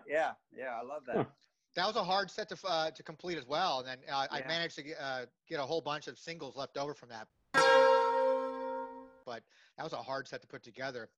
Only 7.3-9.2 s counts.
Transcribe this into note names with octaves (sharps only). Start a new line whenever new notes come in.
C4 A#4